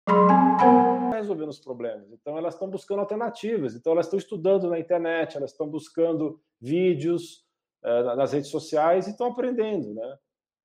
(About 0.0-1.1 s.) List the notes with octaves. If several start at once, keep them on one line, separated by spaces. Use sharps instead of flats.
F#3 G#3 G#4 B5 C6
C4 G#5
B3 A#4 C5 F#5 G#5 B5